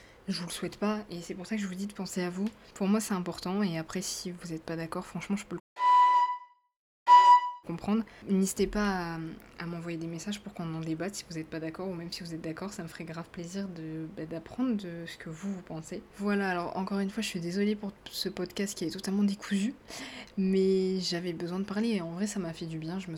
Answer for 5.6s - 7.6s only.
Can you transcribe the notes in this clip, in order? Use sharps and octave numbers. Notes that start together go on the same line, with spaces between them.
B5
B5